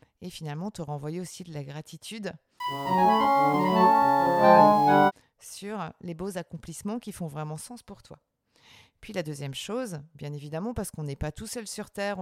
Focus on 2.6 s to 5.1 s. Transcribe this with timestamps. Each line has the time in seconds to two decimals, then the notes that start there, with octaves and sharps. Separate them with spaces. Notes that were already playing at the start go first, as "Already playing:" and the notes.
Already playing: B5
2.69 C#3
2.86 F#3 A#5
2.97 G#5
3.03 A3
3.08 B5
3.19 C#4 C6
3.36 D3
3.53 F#3 C6
3.58 A#5
3.64 B5
3.70 A3
3.75 A5
3.86 C#4
4.03 C#3
4.19 F3
4.36 G#3
4.43 G5
4.53 D3 G#5
4.70 D3
4.86 G3 F#5